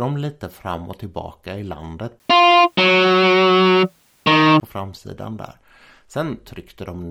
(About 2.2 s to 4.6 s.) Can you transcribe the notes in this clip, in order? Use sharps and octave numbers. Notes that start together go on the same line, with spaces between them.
F4
F#3
D#3